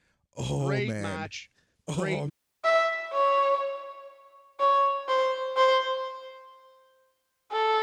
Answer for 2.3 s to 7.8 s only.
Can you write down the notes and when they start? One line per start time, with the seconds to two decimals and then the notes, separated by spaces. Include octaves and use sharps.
2.64 E5
3.13 C#5
4.60 C#5
5.08 C5
5.57 C5
7.52 A4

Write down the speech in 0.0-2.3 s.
Oh Great man, match. Oh, Great man.